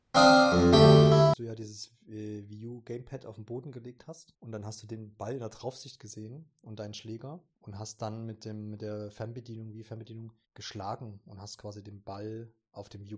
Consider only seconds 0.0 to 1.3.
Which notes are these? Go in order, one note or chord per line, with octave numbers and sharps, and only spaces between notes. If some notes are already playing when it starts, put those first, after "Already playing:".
C4 D4 D5 F5 D#6
F2
D2 A3 G4 G5
E4